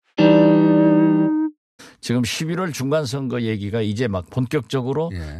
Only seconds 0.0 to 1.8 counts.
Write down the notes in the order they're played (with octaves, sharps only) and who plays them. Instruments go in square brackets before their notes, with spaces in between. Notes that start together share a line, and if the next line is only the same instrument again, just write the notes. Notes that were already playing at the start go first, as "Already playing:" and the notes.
[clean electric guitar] E3 G3 D4 [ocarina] D#4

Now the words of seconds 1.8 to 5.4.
지금 11월 중간 선거 얘기가 이제 막 본격적으로 예.